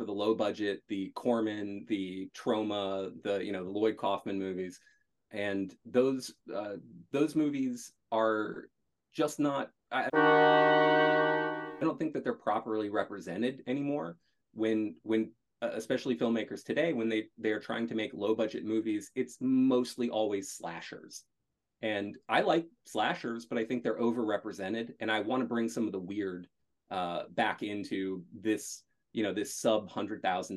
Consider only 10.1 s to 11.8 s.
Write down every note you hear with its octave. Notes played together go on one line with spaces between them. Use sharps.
D#3 D4 F#4 G4